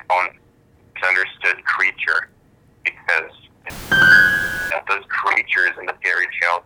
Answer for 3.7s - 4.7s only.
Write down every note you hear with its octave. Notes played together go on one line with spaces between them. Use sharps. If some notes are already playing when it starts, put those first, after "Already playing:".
G6
F#6
G#6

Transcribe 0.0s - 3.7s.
own misunderstood creature because you